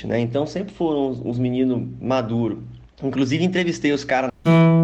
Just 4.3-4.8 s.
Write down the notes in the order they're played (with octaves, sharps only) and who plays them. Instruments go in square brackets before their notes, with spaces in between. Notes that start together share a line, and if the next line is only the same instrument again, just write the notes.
[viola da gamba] E3